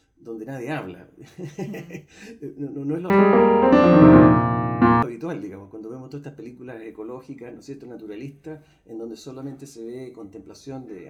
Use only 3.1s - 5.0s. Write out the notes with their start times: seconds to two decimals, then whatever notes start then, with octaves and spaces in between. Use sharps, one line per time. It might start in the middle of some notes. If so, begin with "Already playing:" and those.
Already playing: G3
3.18 G#3
3.33 A#3
3.62 C4
3.72 D4
3.83 F3
3.93 D#3
4.02 C3
4.12 A#2
4.82 A#2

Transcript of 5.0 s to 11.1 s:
habitual, digamos, cuando vemos todas estas películas ecológicas, ¿no es cierto?, naturalistas, en donde solamente se ve contemplación de